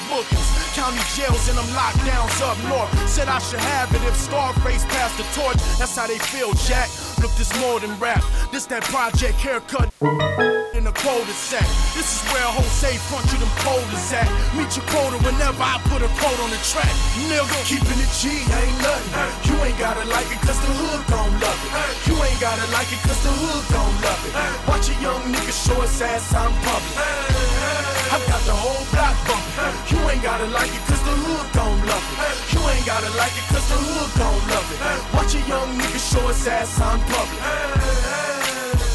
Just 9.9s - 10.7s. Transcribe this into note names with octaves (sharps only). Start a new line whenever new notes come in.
D3 D#3 A#4 B5
G1 D5 D#5 B5 A#6
B3 A4 G#5 G#6